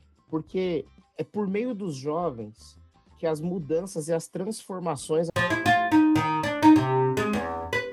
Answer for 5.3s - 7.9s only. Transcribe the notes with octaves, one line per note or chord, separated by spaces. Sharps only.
F3
E4
F4
D#4
D#3
D4
D#4
C3
G#3
E2
B4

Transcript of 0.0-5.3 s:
porque é por meio dos jovens que as mudanças e as transformações